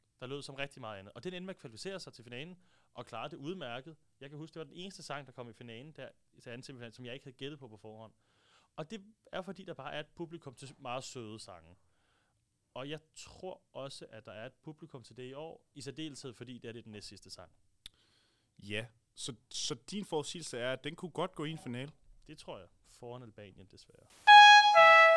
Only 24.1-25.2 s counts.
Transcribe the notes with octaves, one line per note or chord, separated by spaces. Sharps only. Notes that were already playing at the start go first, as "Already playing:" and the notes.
G#5
E5